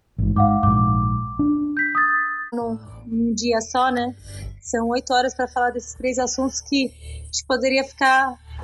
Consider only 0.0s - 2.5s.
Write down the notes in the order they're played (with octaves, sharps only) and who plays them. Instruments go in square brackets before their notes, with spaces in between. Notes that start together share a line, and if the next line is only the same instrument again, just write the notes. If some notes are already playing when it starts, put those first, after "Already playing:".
[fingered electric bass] A1 G#2
[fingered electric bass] G#2 [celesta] F5 F#5 D6
[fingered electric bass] A#1 G#2 [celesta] D6
[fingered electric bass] D4
[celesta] G6 B6
D#6 E6 A6